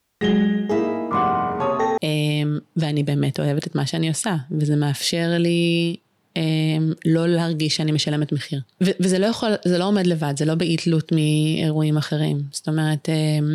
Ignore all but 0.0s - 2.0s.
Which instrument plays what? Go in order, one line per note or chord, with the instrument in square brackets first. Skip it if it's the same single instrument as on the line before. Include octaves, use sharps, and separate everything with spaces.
[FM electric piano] F#3 G#3 [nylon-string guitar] F#4 G#4 [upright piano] A#6 G7
[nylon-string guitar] A#3 D#4 E4 [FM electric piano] G#4
[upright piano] F1 G2 F#5 [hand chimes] C6 D6
[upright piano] C3 C#5 D#6 [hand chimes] A#3 A5
[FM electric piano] A4 A#6 [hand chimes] G5